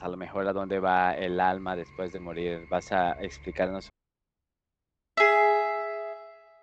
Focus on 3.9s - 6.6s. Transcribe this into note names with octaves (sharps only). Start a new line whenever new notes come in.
G#4 E5